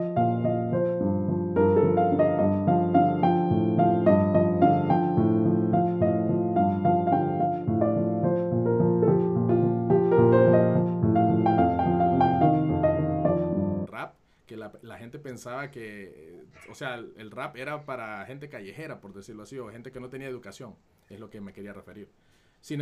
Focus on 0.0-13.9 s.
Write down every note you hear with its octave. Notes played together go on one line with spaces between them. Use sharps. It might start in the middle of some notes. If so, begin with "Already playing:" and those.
Already playing: F3 D#5
A#2 F5
F3 D#5
F3 C5
G2
F3
G2 A#4
A4
F3
F5
D3
D#5
G2 D#5
F3 F5
D3 F5
F3 G5
A2
F3 F5
G2 D#5
F3 D#5
D3 F5
F3 G5
A2
F3
F3 F5
A2 D#5
F3
G2 F5
F3 F5
F5
D3 G5
F3 F5
A2
D5
F3
F3 C5
A#2
A#4
F3
A4
F3 G4
A#2
F4
F3
F3 G4
A#4
A#2
C5
F3
D#5
F3
A2
F5
F3
G5
F2 F5
G5
F3
F5
C3
G5
D#3 F5
F2
D#5
D#3
F3 D5
G2